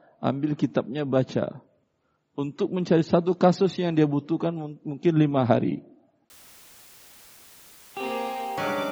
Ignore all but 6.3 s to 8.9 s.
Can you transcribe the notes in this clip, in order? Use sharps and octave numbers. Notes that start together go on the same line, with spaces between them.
A#3 C4 G4 G#4
G2 F#3 G#3 C#4 D4 F#4 G#5 D6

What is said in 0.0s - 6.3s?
ambil kitabnya baca. Untuk mencari satu kasus yang dia butuhkan mungkin lima hari.